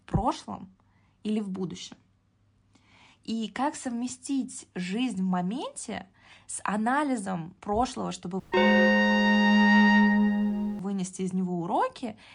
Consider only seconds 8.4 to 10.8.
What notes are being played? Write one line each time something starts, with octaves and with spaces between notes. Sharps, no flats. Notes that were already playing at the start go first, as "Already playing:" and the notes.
G#3 F#4 C5 A#5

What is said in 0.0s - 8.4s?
прошлом или в будущем. И как совместить жизнь в моменте с анализом прошлого, чтобы